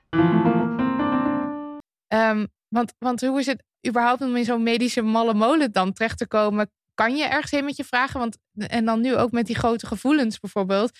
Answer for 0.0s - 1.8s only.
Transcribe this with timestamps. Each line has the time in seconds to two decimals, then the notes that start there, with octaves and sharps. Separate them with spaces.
0.13 E3
0.18 F3
0.32 A3
0.45 A#3
0.59 A#3
0.79 C4
0.99 D4
1.12 C4
1.25 D4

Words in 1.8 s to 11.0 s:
Ehm, want, want hoe is het überhaupt om in zo'n medische malle molen dan terecht te komen? Kan je ergens heen met je vragen? Want, en dan nu ook met die grote gevoelens bijvoorbeeld.